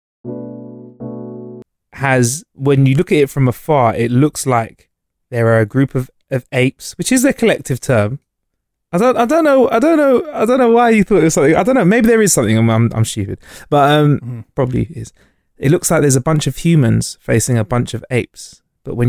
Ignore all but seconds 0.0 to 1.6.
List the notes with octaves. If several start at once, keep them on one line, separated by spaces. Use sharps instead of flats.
B2 A3 D4 F#4 B4
B2 A3 D4 F#4 B4